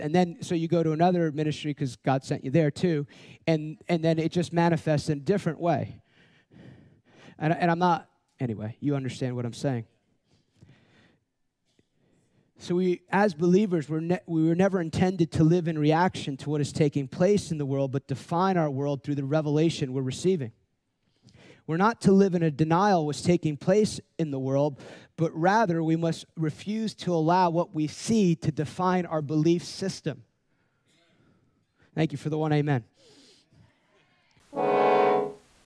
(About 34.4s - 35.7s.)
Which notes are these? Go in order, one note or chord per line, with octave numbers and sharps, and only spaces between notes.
D3 D#3 G#3 A3 B3 C#4